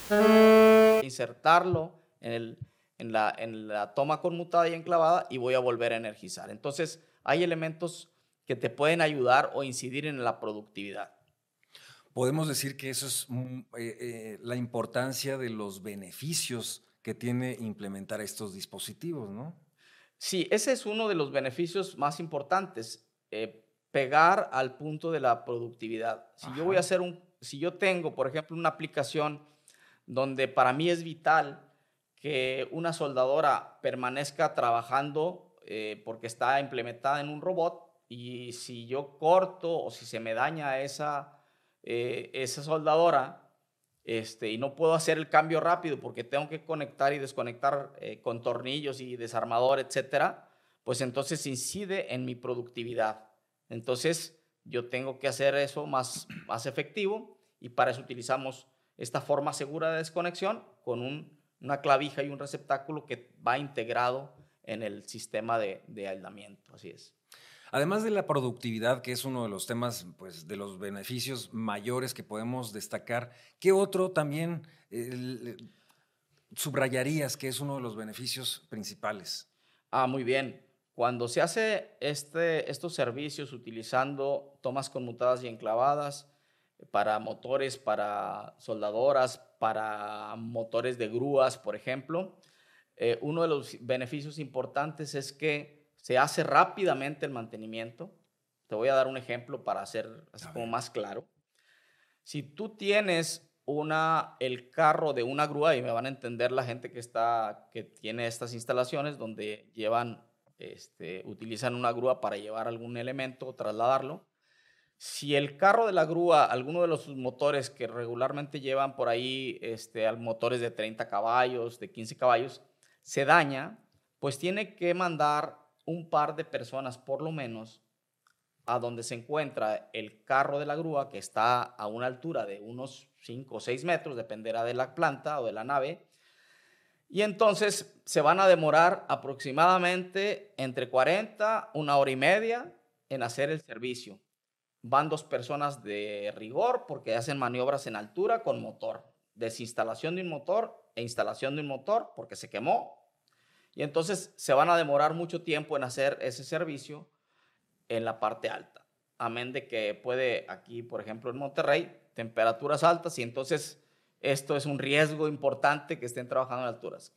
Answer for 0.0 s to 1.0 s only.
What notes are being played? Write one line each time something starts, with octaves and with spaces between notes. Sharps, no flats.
G#3
A3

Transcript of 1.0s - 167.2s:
insertarlo en el, en la, en la toma conmutada y enclavada y voy a volver a energizar. Entonces, hay elementos que te pueden ayudar o incidir en la productividad. Podemos decir que eso es mm, eh, eh, la importancia de los beneficios que tiene implementar estos dispositivos, ¿no? Sí, ese es uno de los beneficios más importantes, eh, pegar al punto de la productividad. Si yo voy a hacer un, si yo tengo, por ejemplo, una aplicación donde para mí es vital que una soldadora permanezca trabajando eh, porque está implementada en un robot y si yo corto o si se me daña esa, eh, esa soldadora este, y no puedo hacer el cambio rápido porque tengo que conectar y desconectar eh, con tornillos y desarmador, etcétera, pues entonces incide en mi productividad. Entonces yo tengo que hacer eso más, más efectivo y para eso utilizamos esta forma segura de desconexión con un una clavija y un receptáculo que va integrado en el sistema de, aislamiento. Así es. Además de la productividad, que es uno de los temas, pues, de los beneficios mayores que podemos destacar, ¿qué otro también subrayarías que es uno de los beneficios principales? Ah, muy bien. Cuando se hace este, estos servicios utilizando tomas conmutadas y enclavadas para motores, para soldadoras, para motores de grúas, por ejemplo. Eh, uno de los beneficios importantes es que se hace rápidamente el mantenimiento. Te voy a dar un ejemplo para hacer así como más claro. Si tú tienes una, el carro de una grúa, y me van a entender la gente que, está, que tiene estas instalaciones donde llevan, este, utilizan una grúa para llevar algún elemento trasladarlo, si el carro de la grúa, alguno de los motores que regularmente llevan por ahí este, motores de 30 caballos, de 15 caballos, se daña, pues tiene que mandar un par de personas por lo menos a donde se encuentra el carro de la grúa, que está a una altura de unos 5 o 6 metros, dependerá de la planta o de la nave. Y entonces se van a demorar aproximadamente entre 40, una hora y media en hacer el servicio van dos personas de rigor porque hacen maniobras en altura con motor, desinstalación de un motor e instalación de un motor porque se quemó. Y entonces se van a demorar mucho tiempo en hacer ese servicio en la parte alta. Amén de que puede aquí, por ejemplo, en Monterrey, temperaturas altas y entonces esto es un riesgo importante que estén trabajando en alturas.